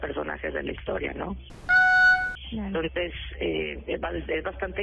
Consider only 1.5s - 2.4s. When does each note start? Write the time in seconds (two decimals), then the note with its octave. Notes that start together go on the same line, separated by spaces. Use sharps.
1.70 F#5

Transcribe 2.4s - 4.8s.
Claro. Entonces, eh, es ba- es bastante